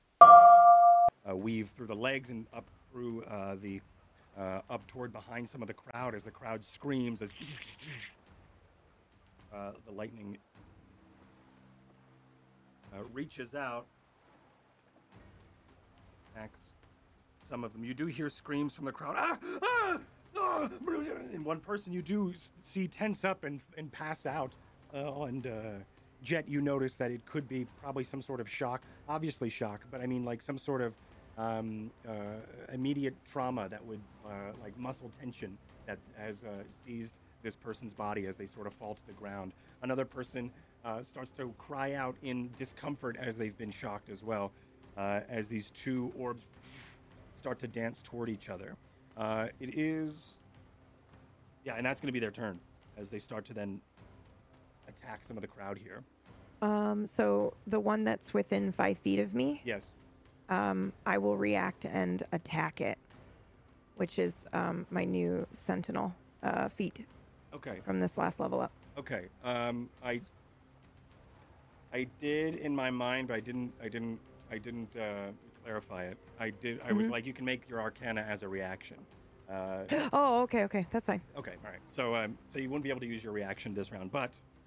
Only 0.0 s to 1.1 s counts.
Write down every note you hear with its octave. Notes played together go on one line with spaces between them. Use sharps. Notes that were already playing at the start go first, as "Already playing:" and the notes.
F5 D6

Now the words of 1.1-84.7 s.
uh, weave through the legs and up through uh, the up toward behind some of the crowd as the crowd screams as the lightning uh, reaches out, attacks some of them. You do hear screams from the crowd. Ah! Ah! ah! And one person you do see tense up and, and pass out. Uh, and uh, Jet, you notice that it could be probably some sort of shock. Obviously, shock, but I mean, like some sort of um, uh, immediate trauma that would, uh, like muscle tension that has uh, seized this person's body as they sort of fall to the ground. Another person uh, starts to cry out in discomfort as they've been shocked as well, uh, as these two orbs start to dance toward each other. Uh, it is, yeah, and that's going to be their turn as they start to then attack some of the crowd here. Um, so the one that's within five feet of me, Yes. um, I will react and attack it, which is um, my new sentinel uh, feat Okay. from this last level up. Okay. Um, I I did in my mind, but I didn't. I didn't. I didn't uh, clarify it. I did. I was Mhm. like, you can make your Arcana as a reaction. Uh, Oh, okay, okay, that's fine. okay. All right. So, um, so you wouldn't be able to use your reaction this round, but